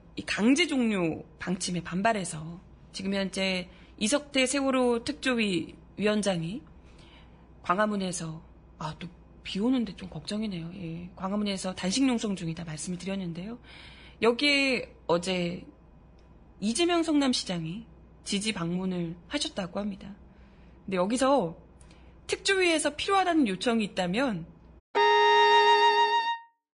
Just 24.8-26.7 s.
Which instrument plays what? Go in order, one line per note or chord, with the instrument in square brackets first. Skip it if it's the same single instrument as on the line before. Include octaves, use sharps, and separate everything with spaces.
[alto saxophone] G#4 [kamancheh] A#5